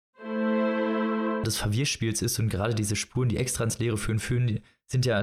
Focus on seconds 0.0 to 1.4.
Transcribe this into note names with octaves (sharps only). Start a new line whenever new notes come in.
A3 E4 C5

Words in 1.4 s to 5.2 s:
des Verwirrspiels ist und gerade diese Spuren, die extra ins Leere führen, führen, sind ja